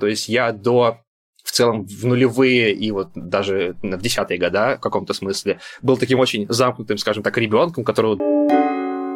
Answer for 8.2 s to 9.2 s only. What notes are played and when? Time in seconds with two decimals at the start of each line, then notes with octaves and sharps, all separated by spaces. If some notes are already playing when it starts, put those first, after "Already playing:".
Already playing: D4 G#4 D5
8.49 C#4 F#4 A4 F#5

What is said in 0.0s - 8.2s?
то есть я до в целом в нулевые и вот даже в десятые года в каком-то смысле был таким очень замкнутым, скажем так, ребенком, у которого вот